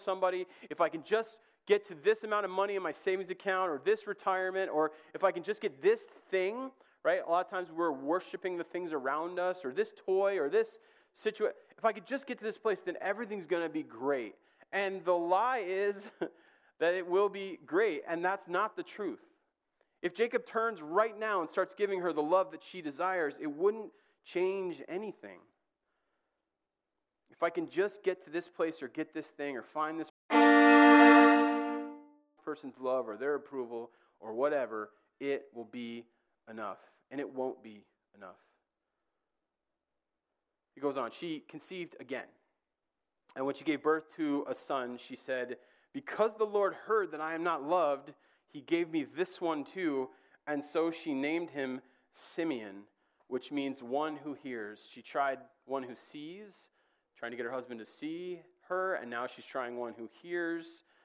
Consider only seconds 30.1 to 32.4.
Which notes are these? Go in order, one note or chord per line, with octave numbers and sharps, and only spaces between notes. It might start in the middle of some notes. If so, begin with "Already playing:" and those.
A#3 D4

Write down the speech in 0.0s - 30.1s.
somebody, if I can just get to this amount of money in my savings account or this retirement, or if I can just get this thing, right? A lot of times we're worshiping the things around us or this toy or this situation. If I could just get to this place, then everything's going to be great. And the lie is that it will be great, and that's not the truth. If Jacob turns right now and starts giving her the love that she desires, it wouldn't change anything. If I can just get to this place or get this thing or find this